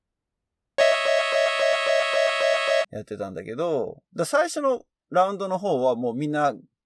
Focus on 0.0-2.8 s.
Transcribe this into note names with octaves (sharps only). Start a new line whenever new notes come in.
C#5 D#5 E5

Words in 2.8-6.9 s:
やってたんだけど、だ最初のラウンドの方はもうみんな